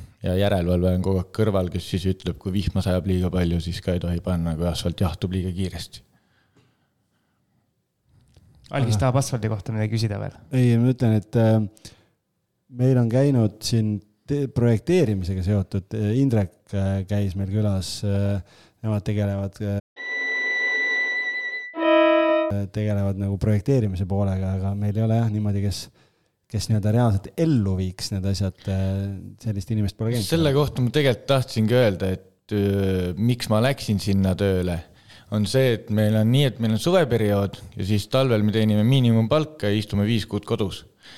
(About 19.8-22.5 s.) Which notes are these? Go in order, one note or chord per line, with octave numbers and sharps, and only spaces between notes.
B6
E4 D#5